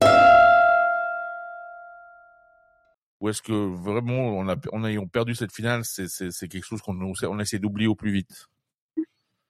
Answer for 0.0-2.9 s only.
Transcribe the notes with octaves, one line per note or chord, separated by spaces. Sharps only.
E5 F5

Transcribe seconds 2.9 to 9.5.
Ou est-ce que vraiment on a on ayant perdu cette finale, c'est c'est quelque chose qu'on on essaie d'oublier au plus vite?